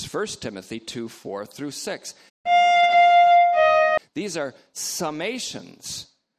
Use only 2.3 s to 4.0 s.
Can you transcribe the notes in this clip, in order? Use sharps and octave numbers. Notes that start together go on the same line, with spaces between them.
F5
F5
D#5